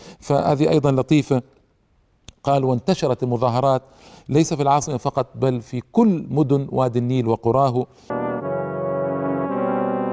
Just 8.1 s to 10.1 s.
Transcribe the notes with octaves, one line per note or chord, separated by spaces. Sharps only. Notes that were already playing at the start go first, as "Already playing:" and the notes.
Already playing: E2 B2 G3 A#3 D4
F#2 C#3 E3 C#4
B2 G3 C4